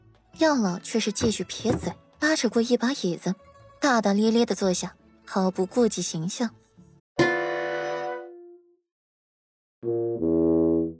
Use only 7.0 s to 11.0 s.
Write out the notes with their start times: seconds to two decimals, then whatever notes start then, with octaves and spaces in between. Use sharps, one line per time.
7.19 F4 B4 D5 F#5
9.84 A#2
10.19 E2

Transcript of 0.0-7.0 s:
药老却是继续撇嘴，拉扯过一把椅子，大大咧咧的坐下，毫不顾及形象。